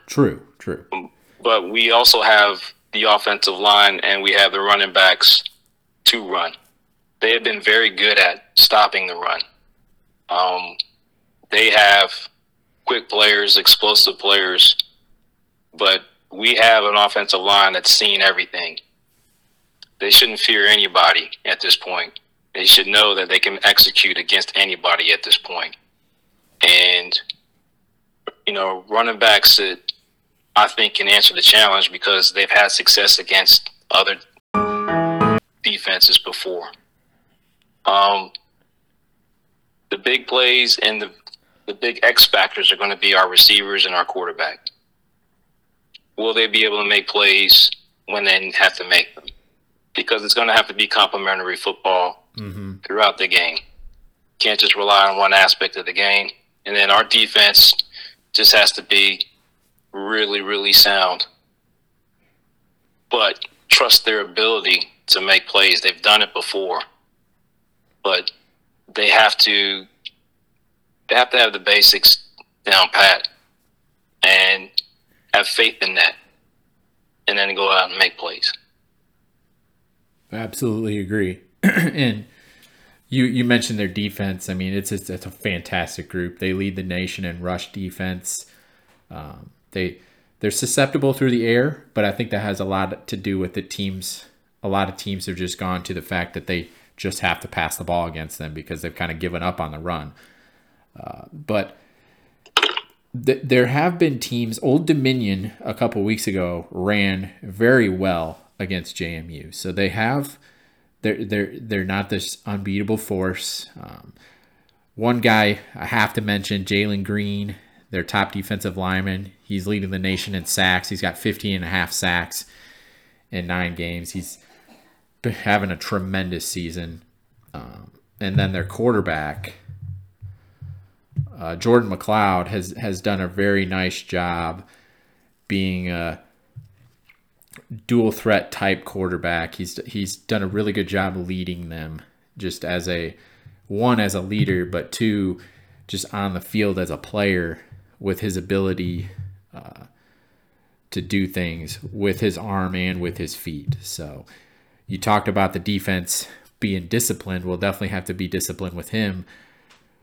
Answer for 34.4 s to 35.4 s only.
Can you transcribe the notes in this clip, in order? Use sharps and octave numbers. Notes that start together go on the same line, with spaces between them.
G#3 D6
E3
A2 D#6